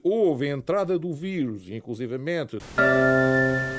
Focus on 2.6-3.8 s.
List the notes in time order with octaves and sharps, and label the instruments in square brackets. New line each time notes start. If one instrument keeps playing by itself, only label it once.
[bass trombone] C3 [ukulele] C#5 D5 E5 [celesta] F6 [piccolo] A6